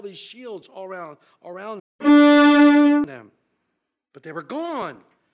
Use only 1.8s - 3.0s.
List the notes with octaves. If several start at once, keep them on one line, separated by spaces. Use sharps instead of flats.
D4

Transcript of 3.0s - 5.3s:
them. But they were gone,